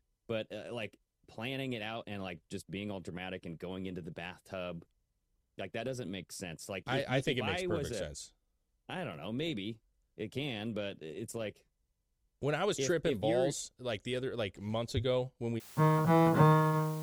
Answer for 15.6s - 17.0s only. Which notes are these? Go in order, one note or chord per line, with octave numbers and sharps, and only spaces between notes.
D#3
E3
D#3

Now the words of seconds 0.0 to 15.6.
but uh, like planning it out and like just being all dramatic and going into the bathtub, like that doesn't make sense. Like I, I think it if makes perfect a- sense. I don't know, maybe it can, but it's like When I was If- tripping if balls, like the other like months ago, when we